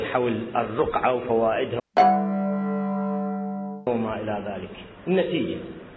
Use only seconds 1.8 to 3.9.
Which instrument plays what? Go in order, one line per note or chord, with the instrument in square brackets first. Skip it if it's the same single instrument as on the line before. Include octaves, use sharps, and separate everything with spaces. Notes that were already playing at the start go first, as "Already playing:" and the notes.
[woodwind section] D3 G3 [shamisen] E3 F#5